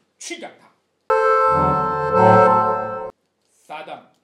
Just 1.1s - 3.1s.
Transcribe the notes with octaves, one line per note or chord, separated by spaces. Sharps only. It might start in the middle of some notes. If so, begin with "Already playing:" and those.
Already playing: A4 C5
E2 D3 F#3
A2 F#3 A4 C5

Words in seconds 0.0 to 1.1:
驱赶他。